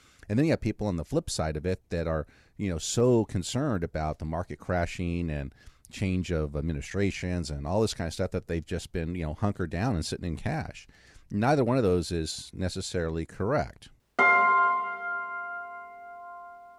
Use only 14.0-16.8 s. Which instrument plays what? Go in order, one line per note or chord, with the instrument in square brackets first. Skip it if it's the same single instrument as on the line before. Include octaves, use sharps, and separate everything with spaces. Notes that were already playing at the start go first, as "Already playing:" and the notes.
[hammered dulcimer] F5 C6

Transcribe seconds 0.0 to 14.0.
And then you have people on the flip side of it that are you know so concerned about the market crashing and change of administrations and all this kind of stuff that they've just been you know hunkered down and sitting in cash. Neither one of those is necessarily correct.